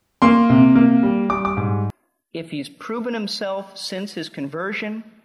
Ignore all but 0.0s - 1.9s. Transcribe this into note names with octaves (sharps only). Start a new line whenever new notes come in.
A#3 C6
C3
A#3
G3
G3 D6
D6
G#2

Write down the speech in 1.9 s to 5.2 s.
If he's proven himself since his conversion,